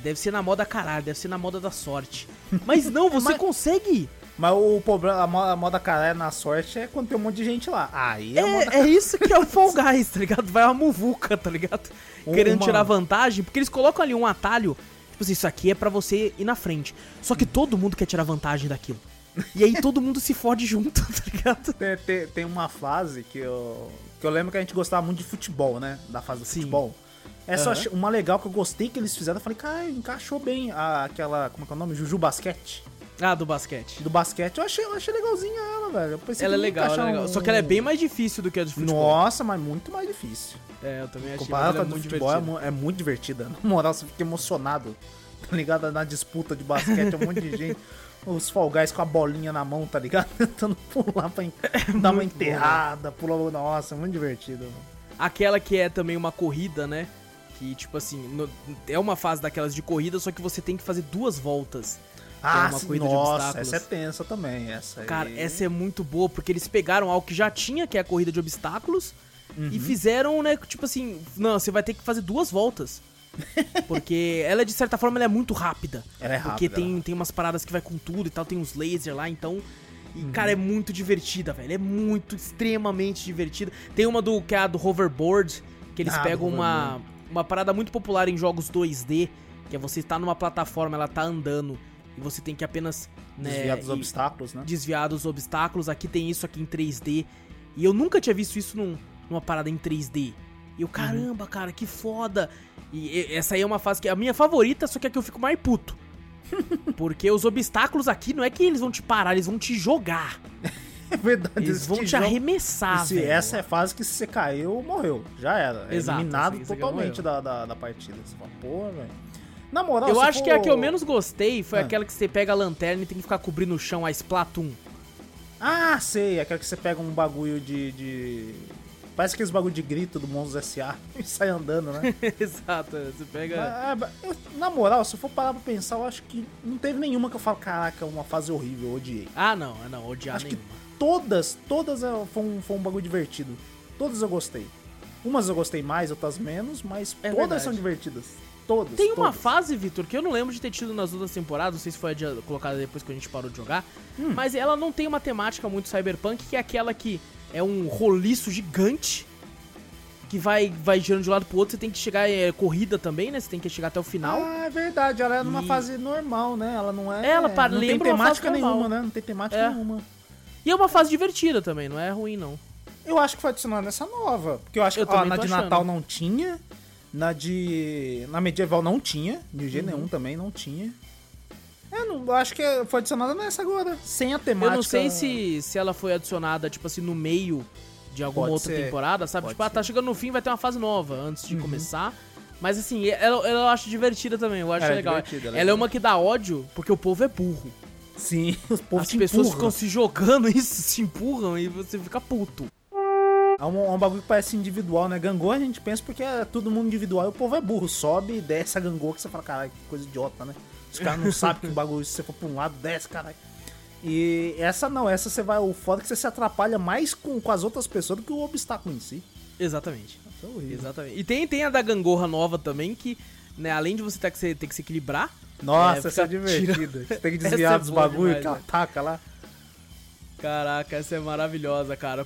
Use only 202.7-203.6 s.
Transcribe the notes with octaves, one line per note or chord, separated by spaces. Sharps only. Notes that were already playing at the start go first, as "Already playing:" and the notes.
G4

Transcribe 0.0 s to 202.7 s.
Deve ser na moda caralho, deve ser na moda da sorte. Mas não, você Mas- consegue! Mas o problema, a mo- a moda caralho na sorte é quando tem um monte de gente lá. Aí é, É, é isso que é o Fall Guys, tá ligado? Vai uma muvuca, tá ligado? Um- Querendo uma- tirar vantagem, porque eles colocam ali um atalho. Tipo assim, isso aqui é pra você ir na frente. Só que todo mundo quer tirar vantagem daquilo. E aí todo mundo se fode junto, tá ligado? Tem, tem- tem uma fase que eu, que eu lembro que a gente gostava muito de futebol, né? Da fase do Sim. futebol. Essa achei- uma legal que eu gostei que eles fizeram. Eu falei, cara, encaixou bem a- aquela. Como é que é o nome? Juju Basquete. Ah, do basquete. Do basquete. Eu achei, eu achei legalzinha ela, velho. Eu pensei Ela é legal, ela é legal. um- Só que ela é bem mais difícil do que a de futebol. Nossa, mas muito mais difícil. É, eu também achei Comparado ela com a é do muito futebol, é, divertida. é muito divertida. Na moral, você fica emocionado. Tá ligado? Na disputa de basquete, um monte de gente. Os Fall Guys com a bolinha na mão, tá ligado? Tentando pular pra en- dar uma É muito bom, enterrada, pular. Nossa, muito divertido. mano. Aquela que é também uma corrida, né? Que, tipo assim, no- é uma fase daquelas de corrida, só que você tem que fazer duas voltas. Ah, uma sim, corrida de nossa, obstáculos. essa é tensa também. Essa aí. Cara, essa é muito boa, porque eles pegaram algo que já tinha, que é a corrida de obstáculos, Uhum. e fizeram, né, tipo assim, não, você vai ter que fazer duas voltas. Porque ela, de certa forma, ela é muito rápida. Ela é Porque rápida, tem, tem umas paradas que vai com tudo e tal, tem uns lasers lá, então. E, cara, é muito divertida, velho. É muito, extremamente divertida. Tem uma do que é a do hoverboard, que eles Ah, pegam uma, uma parada muito popular em jogos 2D, que é você estar numa plataforma, ela tá andando, e você tem que apenas. Né, Desviar dos e- obstáculos, né? desviar dos obstáculos. Aqui tem isso aqui em 3D. E eu nunca tinha visto isso num- numa parada em 3D. E eu, caramba, cara, que foda. E, e- essa aí é uma fase que é a minha favorita, só que é que eu fico mais puto. Porque os obstáculos aqui não é que eles vão te parar, eles vão te jogar. É verdade. Eles vão te jogam- arremessar, se velho. essa é a fase que se você caiu, morreu. Já era. É Exato, eliminado assim, totalmente da, da, da partida. Você fala, pô, velho. Na moral, Eu acho que a for- que eu menos gostei foi Ah. aquela que você pega a lanterna e tem que ficar cobrindo o chão, a Splatoon. Ah, sei. Aquela que você pega um bagulho de. de... Parece aqueles bagulho de grito do Monstros S.A. e sai andando, né? Exato, você pega. Mas, é, eu- na moral, se eu for parar pra pensar, eu acho que não teve nenhuma que eu falo, caraca, uma fase horrível, eu odiei. Ah, não, não, odiar Acho que nenhuma. todas, todas é, foi, um, foi um bagulho divertido. Todas eu gostei. Umas eu gostei mais, outras menos, mas É todas verdade. são divertidas. Todas. Tem uma todas. fase, Vitor, que eu não lembro de ter tido nas outras temporadas, não sei se foi colocada depois que a gente parou de jogar, Hum. mas ela não tem uma temática muito cyberpunk, que é aquela que é um roliço gigante que vai, vai girando de um lado pro outro, você tem que chegar, é corrida também, né? Você tem que chegar até o final. Ah, é verdade. Ela é numa E- fase normal, né? Ela não é. Ela pa- não tem temática nenhuma, né? Não tem temática É. nenhuma. E é uma fase divertida também, não é ruim não. Eu acho que foi adicionado nessa nova. Porque eu acho Eu que ó, na de achando. Natal não tinha. Na de. Na medieval não tinha. De jeito Uhum. nenhum também não tinha. É, não, eu acho que foi adicionada nessa agora. Sem a temática. Eu não sei se, se ela foi adicionada, tipo assim, no meio de alguma Pode outra ser. temporada, sabe? Pode Tipo, ah, tá chegando no fim, vai ter uma fase nova antes de Uhum. começar. Mas assim, ela, ela eu acho divertida também, eu acho Ela é legal. divertida, ela é ela é uma que dá ódio porque o povo é burro. Sim, os povos As pessoas ficam se jogando isso, se empurram e você fica puto.